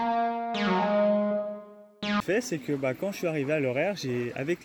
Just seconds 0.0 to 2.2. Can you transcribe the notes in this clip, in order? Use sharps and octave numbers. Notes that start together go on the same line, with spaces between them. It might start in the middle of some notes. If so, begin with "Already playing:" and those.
Already playing: A#3
G#3
F#3
G#3
G#3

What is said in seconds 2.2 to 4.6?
fait c'est que bah, quand je suis arrivé à l'horaire, avec